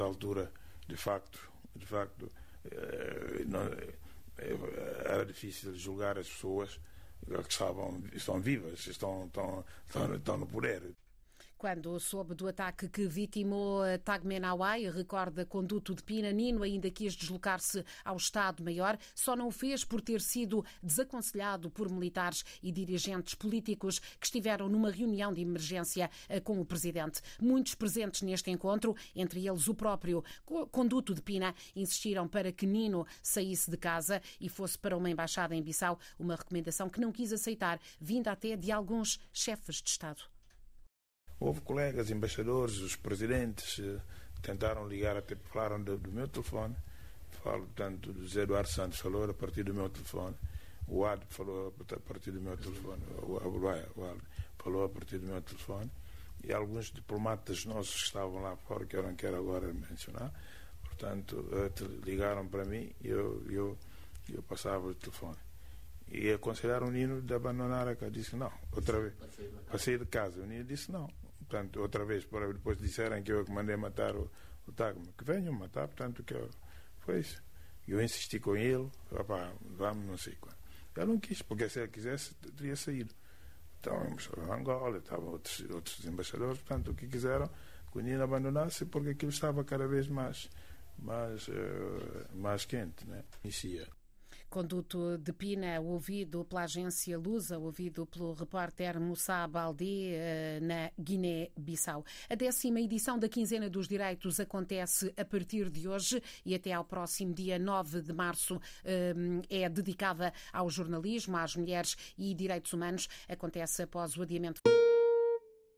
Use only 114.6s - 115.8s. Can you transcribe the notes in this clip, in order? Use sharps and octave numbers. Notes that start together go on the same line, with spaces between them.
A#4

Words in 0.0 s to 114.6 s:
altura, de facto, de facto, é, não, é, era difícil julgar as pessoas que estavam, estão vivas, estão, estão, estão, estão no poder. Quando soube do ataque que vitimou Tagmenawai, recorda conduto de Pina, Nino ainda quis deslocar-se ao Estado-Maior, só não o fez por ter sido desaconselhado por militares e dirigentes políticos que estiveram numa reunião de emergência eh, com o Presidente. Muitos presentes neste encontro, entre eles o próprio conduto de Pina, insistiram para que Nino saísse de casa e fosse para uma embaixada em Bissau, uma recomendação que não quis aceitar, vinda até de alguns chefes de Estado. Houve colegas, embaixadores, os presidentes eh, tentaram ligar, até falaram do, do meu telefone. Falo, portanto, do José Eduardo Santos falou a partir do meu telefone. O Ad falou a partir do meu telefone. O Ad falou a partir do meu telefone. E alguns diplomatas nossos que estavam lá fora, que eu não quero agora mencionar, portanto, eh, ligaram para mim e eu, eu, eu passava o telefone e aconselharam o Nino de abandonar a casa. Disse não, outra vez. Para sair de casa. O Nino disse não. Portanto, outra vez, para depois disserem que eu que mandei matar o, o Tagma. Que venham matar, portanto, que eu, foi isso. Eu insisti com ele, opá, vamos, não sei quando. Ele não quis, porque se ele quisesse, teria saído. Então, a Angola, estavam outros, outros embaixadores, portanto, o que quiseram que o Nino abandonasse, porque aquilo estava cada vez mais, mais, uh, mais quente, né? Inicia. Conduto de Pina, ouvido pela agência Lusa, ouvido pelo repórter Moussa Baldi, eh, na Guiné-Bissau. A décima edição da Quinzena dos Direitos acontece a partir de hoje e até ao próximo dia 9 de março eh, é dedicada ao jornalismo, às mulheres e direitos humanos. Acontece após o adiamento